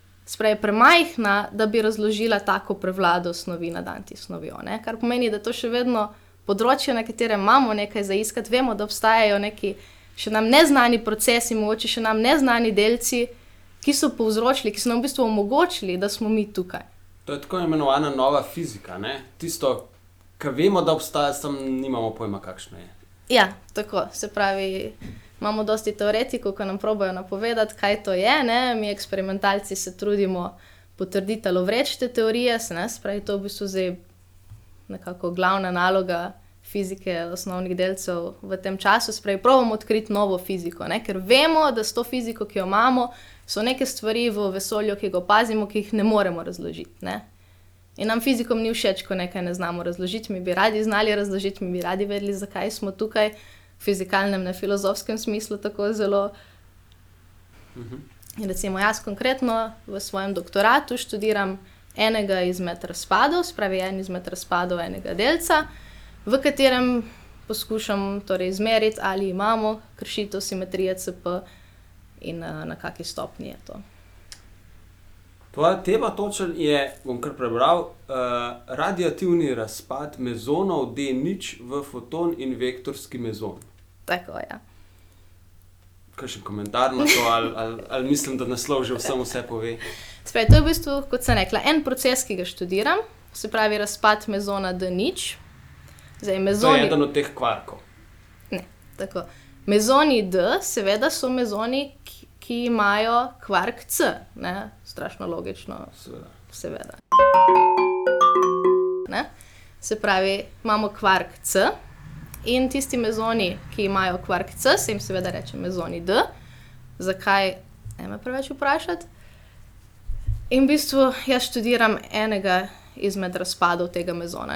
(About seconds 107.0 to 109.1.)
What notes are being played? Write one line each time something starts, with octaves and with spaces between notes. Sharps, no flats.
C6
C#5
A#5
F#4
A5
F#4 G#5
C5
D6
F#4
C#6
F#4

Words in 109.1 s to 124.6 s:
Ne? Se pravi, imamo kvark C in tisti mezoni, ki imajo kvark C, se jim seveda reče mezoni D. Zakaj, ne me preveč vprašati? In v bistvu jaz študiram enega izmed razpadov tega mezona.